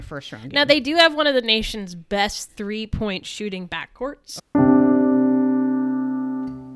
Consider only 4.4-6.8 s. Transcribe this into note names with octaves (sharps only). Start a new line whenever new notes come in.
C3 D4